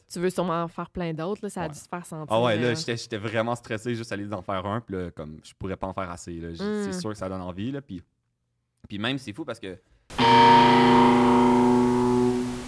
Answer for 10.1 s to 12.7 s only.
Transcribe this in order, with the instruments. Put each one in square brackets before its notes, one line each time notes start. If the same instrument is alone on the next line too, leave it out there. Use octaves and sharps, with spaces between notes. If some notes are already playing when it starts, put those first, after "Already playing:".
[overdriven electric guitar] B2 A#4